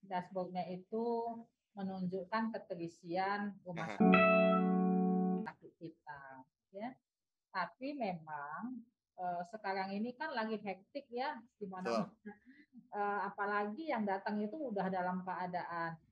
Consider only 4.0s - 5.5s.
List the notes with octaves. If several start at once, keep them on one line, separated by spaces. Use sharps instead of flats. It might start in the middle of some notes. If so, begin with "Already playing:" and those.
Already playing: F#3 A3 C#4
E5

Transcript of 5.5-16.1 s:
sakit kita, ya. Tapi memang eh, sekarang ini kan lagi hektik ya, di mana eh, apalagi yang datang itu udah dalam keadaan